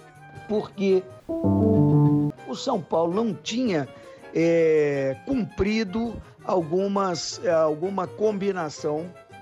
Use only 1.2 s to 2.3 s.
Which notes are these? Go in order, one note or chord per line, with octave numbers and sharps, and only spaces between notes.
E4
G2
A3
D3
D3
D3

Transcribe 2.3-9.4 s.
o São Paulo não tinha é, cumprido algumas, é, alguma combinação,